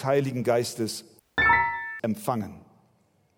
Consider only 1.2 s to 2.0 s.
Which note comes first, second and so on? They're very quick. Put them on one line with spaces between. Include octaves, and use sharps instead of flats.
A6 C#7 E6 A#5 B6